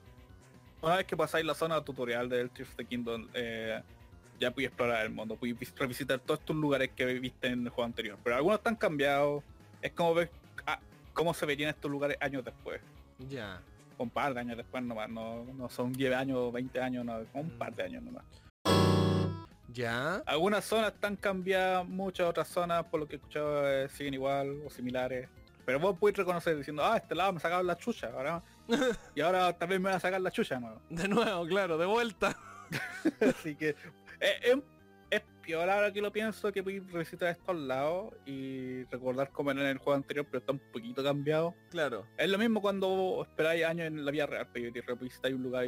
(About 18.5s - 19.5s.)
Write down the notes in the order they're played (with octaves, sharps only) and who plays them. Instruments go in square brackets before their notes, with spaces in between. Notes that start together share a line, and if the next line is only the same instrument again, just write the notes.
[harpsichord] G2 D#3 F#3 A3 E4